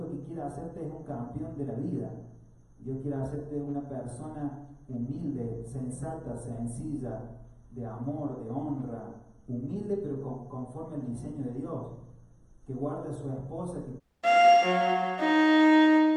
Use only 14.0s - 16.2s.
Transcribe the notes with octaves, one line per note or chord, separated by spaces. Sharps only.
F5
F#3
D#4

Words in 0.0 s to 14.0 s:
lo que quiere hacerte es un campeón de la vida. Dios quiere hacerte una persona humilde, sensata, sencilla, de amor, de honra, humilde pero conforme al diseño de Dios, que guarde a su esposa, que